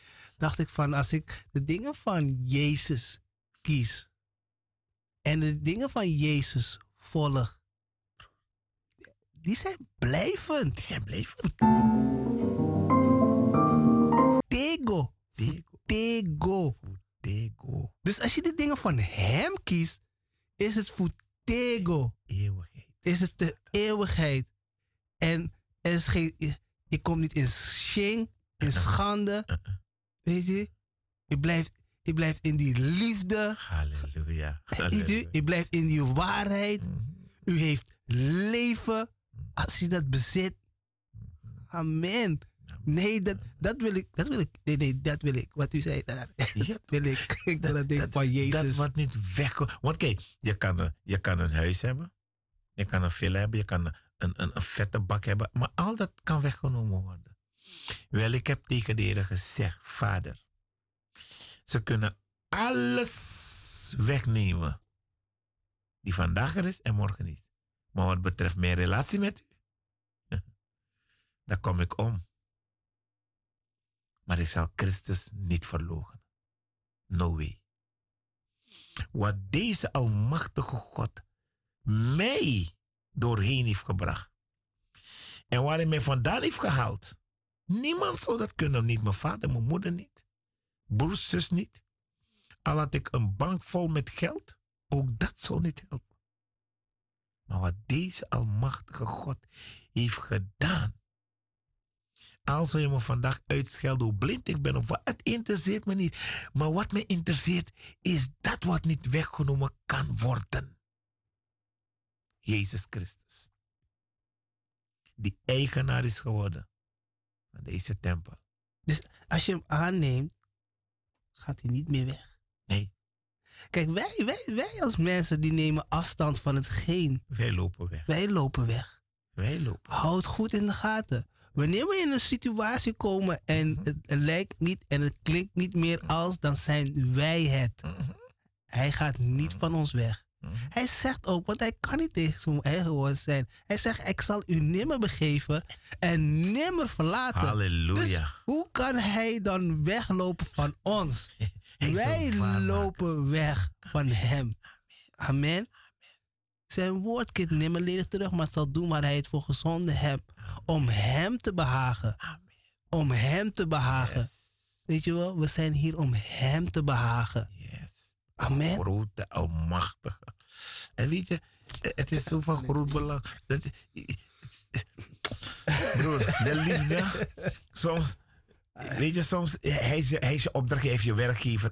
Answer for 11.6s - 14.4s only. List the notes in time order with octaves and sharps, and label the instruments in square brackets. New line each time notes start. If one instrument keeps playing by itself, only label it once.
[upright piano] D2 A5
D2
C3
C3
A#3
G2
D#3
G2
C4 C6
A#2
A3
A#2
D#3 D6
D#2
D#3
A#3
A#5
C4 C6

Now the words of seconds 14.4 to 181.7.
Tego. Tego. Tego. Tego. Dus als je de dingen van hem kiest, is het futego. Eeuwigheid. Is het de eeuwigheid. En er is geen, je komt niet in shing, in schande. Weet je? Je blijft, je blijft in die liefde. Halleluja. Je? Halleluja. Blijft in die waarheid. U heeft leven als je dat bezit. Amen. Nee, dat, dat wil ik. Dat wil ik. Nee, nee, dat wil ik. Wat u zei daar. Ja, Dat wil ik. Ik dat, dat ding van Jezus. Dat wat niet weg. Want kijk, je kan, een- je kan een huis hebben. Je kan een villa hebben. Je kan een, een, een vette bak hebben. Maar al dat kan weggenomen worden. Wel, ik heb tegen de Heer gezegd, vader. Ze kunnen alles wegnemen. Die vandaag er is en morgen niet. Maar wat betreft mijn relatie met u. Daar kom ik om. Maar ik zal Christus niet verlogen. No way. Wat deze almachtige God mij doorheen heeft gebracht. En waar hij mij vandaan heeft gehaald. Niemand zou dat kunnen. Niet mijn vader, mijn moeder niet. Broers, zus niet. Al had ik een bank vol met geld. Ook dat zou niet helpen. Maar wat deze almachtige God heeft gedaan. Al zou je me vandaag uitschelden hoe blind ik ben of wat, het interesseert me niet. Maar wat me interesseert is dat wat niet weggenomen kan worden. Jezus Christus. Die eigenaar is geworden van deze tempel. Dus als je hem aanneemt, gaat hij niet meer weg. Nee, Kijk, wij, wij, wij als mensen die nemen afstand van hetgeen. wij lopen weg. Wij lopen weg. Wij lopen. Houd goed in de gaten. Wanneer we in een situatie komen en het, het lijkt niet en het klinkt niet meer als, dan zijn wij het. Hij gaat niet van ons weg. Hij zegt ook, want hij kan niet tegen zijn eigen woord zijn. Hij zegt, ik zal u nimmer begeven en nimmer verlaten. Halleluja. Dus hoe kan hij dan weglopen van ons? Wij lopen weg van hem. Amen. Zijn woord keert nimmer ledig terug, maar het zal doen waar hij het voor gezonden hebt. Om hem te behagen. Om hem te behagen. Weet je wel, we zijn hier om hem te behagen. Yes. Amen. Grote, almachtige. En weet je, het is zo van groot belang. Dat, broer, de liefde. Soms, weet je, soms, hij is, je- hij is je opdrachtgever, je werkgever.